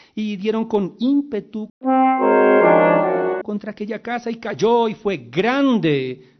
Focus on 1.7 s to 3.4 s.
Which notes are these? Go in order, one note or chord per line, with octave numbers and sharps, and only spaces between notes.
C4
G#3 C4 F#4 A#4 C5 C#5
D#3 F3 G#3 C#4 D4
F#2 F#4